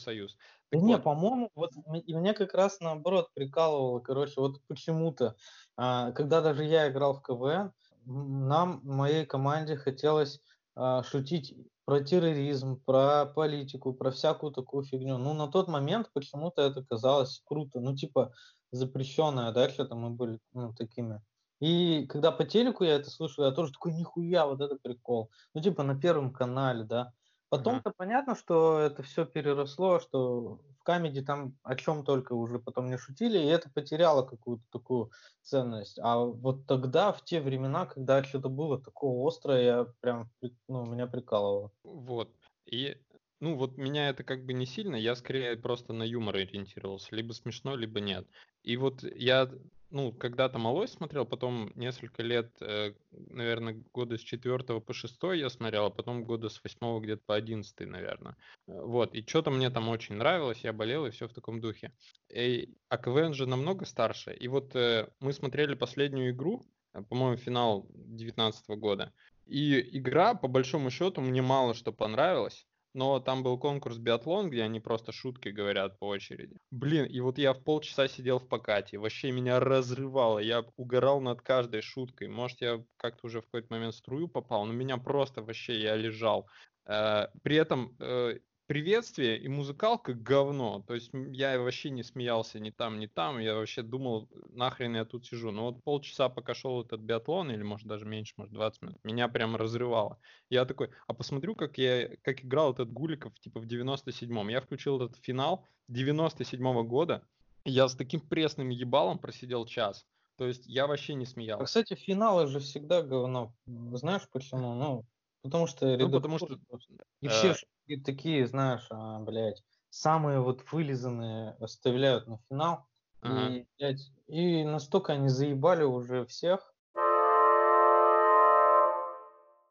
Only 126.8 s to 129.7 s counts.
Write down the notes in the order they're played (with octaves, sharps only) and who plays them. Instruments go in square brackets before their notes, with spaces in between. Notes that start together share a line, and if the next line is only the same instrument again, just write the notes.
[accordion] F4 A4 C5 D5 D#5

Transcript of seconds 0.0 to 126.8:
союз. Так не, вот. по-моему, вот и меня как раз наоборот прикалывало, короче, вот почему-то, а, когда даже я играл в КВН, нам, моей команде, хотелось а, шутить про терроризм, про политику, про всякую такую фигню. Ну, на тот момент почему-то это казалось круто. Ну, типа, запрещенное, да, что-то мы были ну, такими. И когда по телеку я это слушаю, я тоже такой, нихуя, вот это прикол. Ну, типа, на Первом канале, да. Потом-то ага. понятно, что это все переросло, что в камеди там о чем только уже потом не шутили, и это потеряло какую-то такую ценность. А вот тогда, в те времена, когда что-то было такое острое, я прям, ну, меня прикалывало. Вот. И ну, вот меня это как бы не сильно, я скорее просто на юмор ориентировался, либо смешно, либо нет. И вот я, ну, когда-то малой смотрел, потом несколько лет, э, наверное, года с четвертого по шестой я смотрел, а потом года с восьмого где-то по одиннадцатый, наверное. Вот, и что-то мне там очень нравилось, я болел, и все в таком духе. И, а КВН же намного старше. И вот э, мы смотрели последнюю игру, э, по-моему, финал 19 года. И игра, по большому счету, мне мало что понравилось но там был конкурс биатлон, где они просто шутки говорят по очереди. Блин, и вот я в полчаса сидел в покате, вообще меня разрывало, я угорал над каждой шуткой. Может, я как-то уже в какой-то момент струю попал, но меня просто вообще, я лежал. Э, при этом э, приветствие и музыкалка говно. То есть я вообще не смеялся ни там, ни там. Я вообще думал, нахрен я тут сижу. Но вот полчаса, пока шел этот биатлон, или может даже меньше, может 20 минут, меня прям разрывало. Я такой, а посмотрю, как я, как играл этот Гуликов, типа в 97-м. Я включил этот финал 97-го года. Я с таким пресным ебалом просидел час. То есть я вообще не смеялся. Кстати, финалы же всегда говно. Знаешь почему? Ну, Потому что ну, потому что и все э... такие, знаешь, а, блядь, самые вот вылизанные оставляют на финал. Ага. И, блядь, и настолько они заебали уже всех,